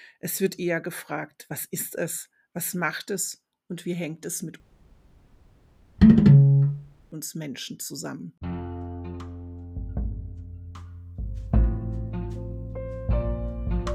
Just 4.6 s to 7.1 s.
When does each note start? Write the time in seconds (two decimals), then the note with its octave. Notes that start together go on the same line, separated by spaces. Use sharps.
6.01 A3
6.09 D#3
6.18 G#3
6.26 C#3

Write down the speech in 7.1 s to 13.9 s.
uns Menschen zusammen.